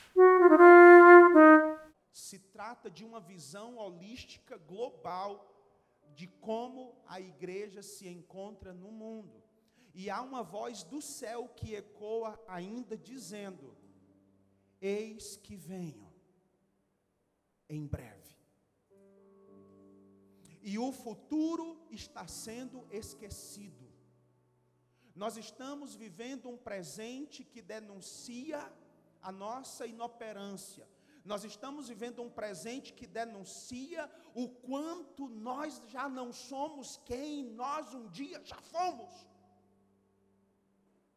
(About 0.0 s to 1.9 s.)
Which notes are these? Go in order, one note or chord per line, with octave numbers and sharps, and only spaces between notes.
F#4
F4
D#4
F4
D#4